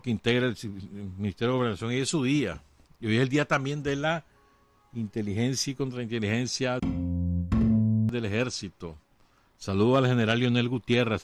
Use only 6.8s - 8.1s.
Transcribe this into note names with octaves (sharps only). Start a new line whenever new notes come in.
F2
A#2
A2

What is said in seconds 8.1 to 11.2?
del ejército. Saludo al general Lionel Gutiérrez,